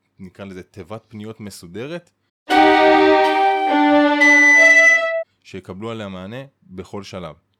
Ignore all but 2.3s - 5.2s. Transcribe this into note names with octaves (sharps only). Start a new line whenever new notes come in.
D#4 G4 F#5
G5
D4
B6
E5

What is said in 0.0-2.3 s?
נקרא לזה תיבת פניות מסודרת,